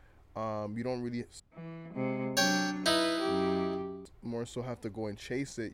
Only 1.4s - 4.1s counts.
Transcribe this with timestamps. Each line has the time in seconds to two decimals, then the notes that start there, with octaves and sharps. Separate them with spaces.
1.53 E3
1.94 C3 G#3
2.37 F#3 D4 C#5 G5
2.86 D#4 E4 B4
3.20 F#2 G4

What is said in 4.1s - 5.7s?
more so have to go and chase it.